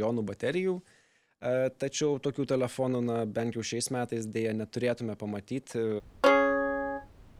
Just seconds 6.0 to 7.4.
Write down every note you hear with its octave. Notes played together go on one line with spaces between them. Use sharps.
C#4 G#4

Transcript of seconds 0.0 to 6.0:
jonų baterijų. E, tačiau tokių telefonų, na, bent jau šiais metais dėja neturėtume pamatyti